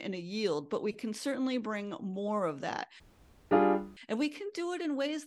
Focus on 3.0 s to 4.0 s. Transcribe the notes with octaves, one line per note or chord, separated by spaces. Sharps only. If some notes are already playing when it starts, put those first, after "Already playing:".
G3 D4 F4 G#4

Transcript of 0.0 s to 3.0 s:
and a yield, but we can certainly bring more of that.